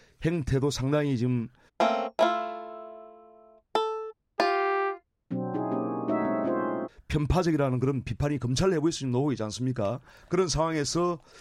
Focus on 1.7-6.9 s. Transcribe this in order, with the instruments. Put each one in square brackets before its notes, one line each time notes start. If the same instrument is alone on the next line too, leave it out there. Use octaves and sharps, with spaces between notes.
[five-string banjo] A3 A#3 C4 C#4
A3 E4 F4
A4
[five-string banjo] F4 [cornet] G4
[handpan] B2 F#3 C4 D4
D#4 E4 G#4
A#3 C#4 G4
A3 D#4 F#4 C#5 E5
G#3 C4
C4 C#4 F4 G#4 C5